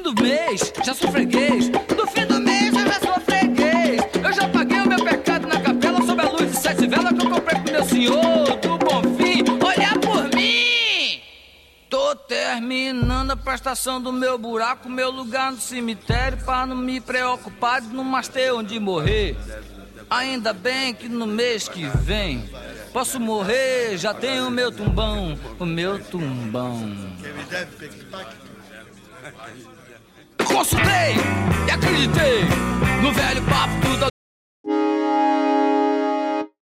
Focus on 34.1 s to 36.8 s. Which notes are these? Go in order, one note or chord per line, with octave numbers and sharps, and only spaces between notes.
C#4 D#4 G#4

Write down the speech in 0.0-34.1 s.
do mês, já sou freguês. Do fim do mês, eu já sou freguês. Eu já paguei o meu pecado na capela sob a luz de sete velas que eu comprei pro meu senhor do bom fim. Tô terminando a prestação do meu buraco, meu lugar no cemitério, pra não me preocupar de não mais ter onde morrer. Ainda bem que no mês que vem posso morrer, já tenho o meu tumbão, o meu tumbão. Consultei e acreditei no velho papo tudo